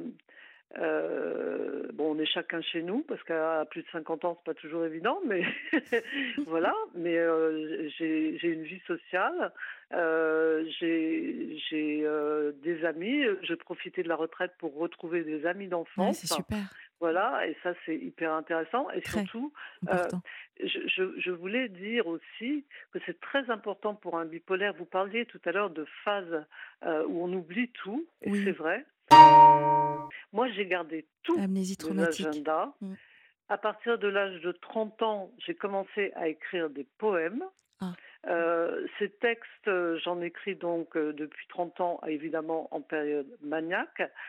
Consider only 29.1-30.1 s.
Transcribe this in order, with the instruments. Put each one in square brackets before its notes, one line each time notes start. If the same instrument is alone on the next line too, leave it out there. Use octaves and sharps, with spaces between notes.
[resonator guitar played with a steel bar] D3 D#4 A#5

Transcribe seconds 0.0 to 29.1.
Euh, bon, on est chacun chez nous, parce qu'à plus de 50 ans, c'est pas toujours évident, mais voilà. Mais euh, j'ai j'ai une vie sociale, euh, j'ai j'ai, des amis, j'ai profité de la retraite pour retrouver des amis Ouais, d'enfance. c'est super, Voilà, et ça c'est hyper intéressant. Et Très. surtout, important. je, je- je voulais dire aussi que c'est très important pour un bipolaire. Vous parliez tout à l'heure de phases euh, où on oublie tout, et Oui. c'est vrai.